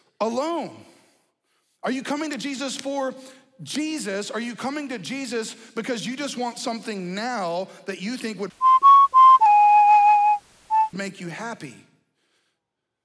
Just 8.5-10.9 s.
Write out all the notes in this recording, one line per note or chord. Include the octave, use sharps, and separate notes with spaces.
C6
C#6
C6
A5
G#5
A5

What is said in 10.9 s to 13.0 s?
make you happy?